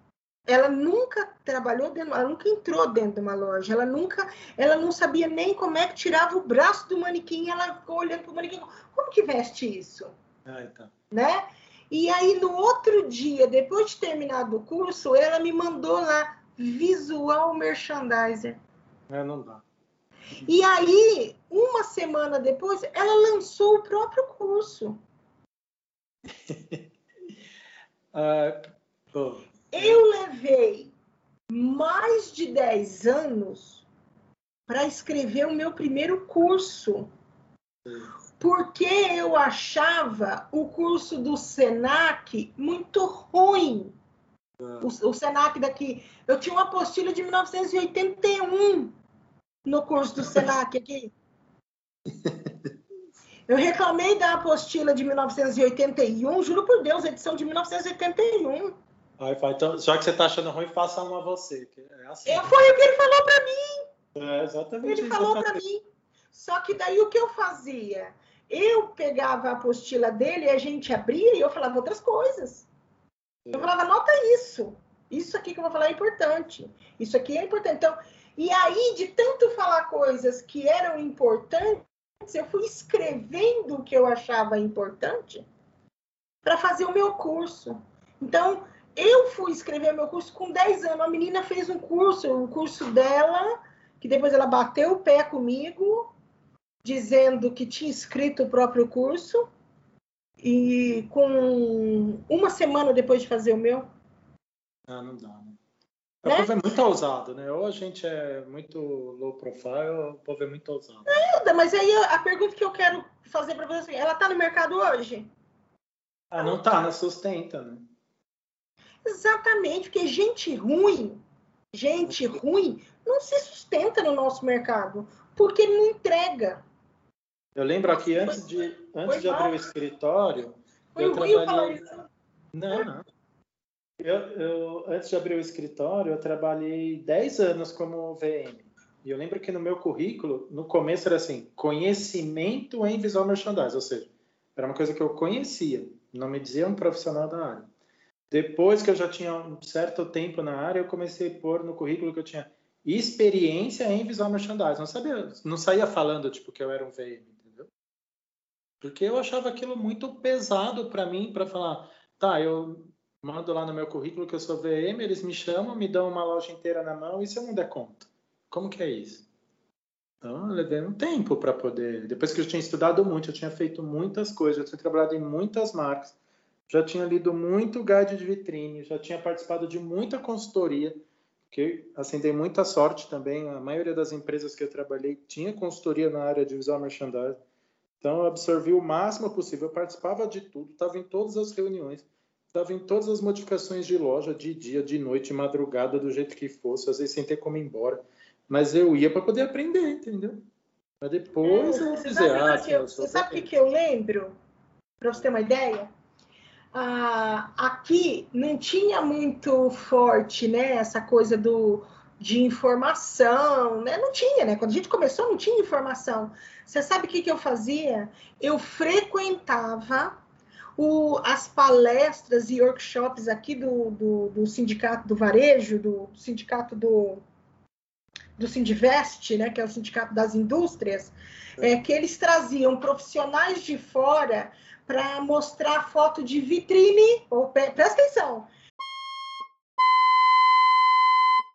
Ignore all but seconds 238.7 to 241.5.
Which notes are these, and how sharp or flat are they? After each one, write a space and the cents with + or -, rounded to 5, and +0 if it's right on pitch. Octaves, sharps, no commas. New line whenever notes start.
C6 +45
C6 -40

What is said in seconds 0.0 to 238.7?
ela nunca trabalhou dentro, ela nunca entrou dentro de uma loja, ela nunca, ela não sabia nem como é que tirava o braço do manequim, ela ficou olhando para o manequim, como que veste isso? Ah, então. Né? E aí no outro dia, depois de terminado o curso, ela me mandou lá visual merchandiser. É, não dá. E aí, uma semana depois, ela lançou o próprio curso. uh, oh. Eu levei mais de 10 anos para escrever o meu primeiro curso. Porque eu achava o curso do SENAC muito ruim. O, o SENAC daqui. Eu tinha uma apostila de 1981 no curso do SENAC aqui. Eu reclamei da apostila de 1981, juro por Deus, edição de 1981. Aí fala, então, já que você tá achando ruim, faça uma você. É assim. É, foi o que ele falou para mim. É, exatamente. Ele falou para mim. Só que daí o que eu fazia? Eu pegava a apostila dele e a gente abria e eu falava outras coisas. Eu falava, anota isso. Isso aqui que eu vou falar é importante. Isso aqui é importante. Então, e aí, de tanto falar coisas que eram importantes, eu fui escrevendo o que eu achava importante para fazer o meu curso. Então, eu fui escrever meu curso com 10 anos. A menina fez um curso, o um curso dela, que depois ela bateu o pé comigo, dizendo que tinha escrito o próprio curso. E com uma semana depois de fazer o meu. Ah, não dá, né? O né? povo é muito ousado, né? Ou a gente é muito low profile, ou o povo é muito ousado. Nada, mas aí a pergunta que eu quero fazer para você, ela tá no mercado hoje? Ah, não tá, não sustenta, né? Exatamente, porque gente ruim, gente ruim, não se sustenta no nosso mercado, porque não entrega. Eu lembro aqui, antes de, antes de abrir o escritório, Foi eu trabalhei... Não, não. Eu, eu, antes de abrir o escritório, eu trabalhei 10 anos como VM. E eu lembro que no meu currículo, no começo era assim, conhecimento em visual merchandising, ou seja, era uma coisa que eu conhecia, não me dizia um profissional da área. Depois que eu já tinha um certo tempo na área, eu comecei a pôr no currículo que eu tinha experiência em visual merchandising. Não sabia, não saía falando tipo que eu era um VM? Porque eu achava aquilo muito pesado para mim para falar, tá, eu mando lá no meu currículo que eu sou VM, eles me chamam, me dão uma loja inteira na mão e se eu não der conta, como que é isso? Então, eu levei um tempo para poder. Depois que eu tinha estudado muito, eu tinha feito muitas coisas, eu tinha trabalhado em muitas marcas já tinha lido muito guide de vitrine, já tinha participado de muita consultoria, que assim dei muita sorte também. A maioria das empresas que eu trabalhei tinha consultoria na área de visual merchandising. Então eu absorvi o máximo possível, eu participava de tudo, estava em todas as reuniões, estava em todas as modificações de loja, de dia, de noite, madrugada, do jeito que fosse, às vezes sem ter como ir embora. Mas eu ia para poder aprender, entendeu? Mas depois é, eu dizer, ah, você sabe o que, que eu lembro? Para você ter uma ideia? ah, aqui não tinha muito forte, né, essa coisa do de informação, né? Não tinha, né? Quando a gente começou, não tinha informação. Você sabe o que, que eu fazia? Eu frequentava o, as palestras e workshops aqui do, do, do sindicato do varejo, do, sindicato do, do Sindivest, né, que é o sindicato das indústrias, é, que eles traziam profissionais de fora para mostrar foto de vitrine, ou, presta atenção,